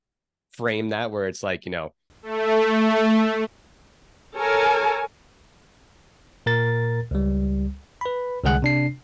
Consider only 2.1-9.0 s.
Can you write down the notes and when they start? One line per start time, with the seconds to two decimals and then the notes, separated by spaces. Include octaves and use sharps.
2.23 A3
4.36 A4 A#4 C#5 G#5
6.46 A#2 A#4 A6
7.11 C#2 G3
8.01 B4 B5
8.44 C2 D3 G#3 G#4 F#5 F#6
8.62 C3 D4 C7